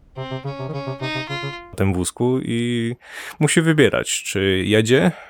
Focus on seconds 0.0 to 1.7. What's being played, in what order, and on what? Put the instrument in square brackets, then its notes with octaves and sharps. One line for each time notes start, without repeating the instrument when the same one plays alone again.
[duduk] C3 [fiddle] C4
[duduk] C3
[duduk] C#3 [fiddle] C#4
[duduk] C3
D#3
[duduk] C#3 [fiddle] C#4
[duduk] C3
[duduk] C3 [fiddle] D#4
[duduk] C3
[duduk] C#3 [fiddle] F4
[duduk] C#3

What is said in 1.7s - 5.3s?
tym wózku i musi wybierać, czy jedzie,